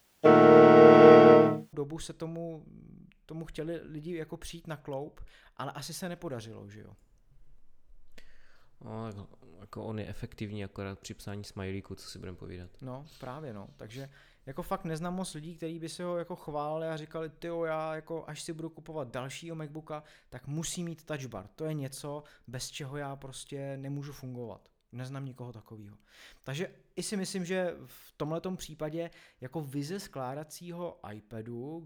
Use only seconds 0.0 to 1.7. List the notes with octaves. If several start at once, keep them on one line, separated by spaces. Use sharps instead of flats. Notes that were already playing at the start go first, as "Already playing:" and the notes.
A#2 D#3 A3 A#4 F#5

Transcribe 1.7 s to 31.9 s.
dobu se tomu, tomu chtěli lidi jako přijít na kloup, ale asi se nepodařilo, že jo. No, jako, jako on je efektivní akorát při psání smajlíku, co si budeme povídat. No, právě no. Takže jako fakt neznám moc lidí, kteří by se ho jako chválili a říkali, ty já jako až si budu kupovat dalšího MacBooka, tak musí mít touch bar. To je něco, bez čeho já prostě nemůžu fungovat. Neznám nikoho takového. Takže i si myslím, že v tomto případě jako vize skládacího iPadu,